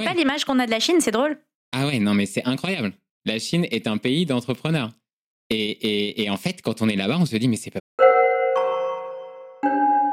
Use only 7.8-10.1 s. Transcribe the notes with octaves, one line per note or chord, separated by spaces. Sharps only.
A#4 C5 C#5 F#5
A#5 C#6
D4 C#5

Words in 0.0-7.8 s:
pas l'image qu'on a de la Chine, c'est drôle. Ah ouais, non, mais c'est incroyable. La Chine est un pays d'entrepreneurs. Et, et, et en fait, quand on est là-bas, on se dit, mais c'est pas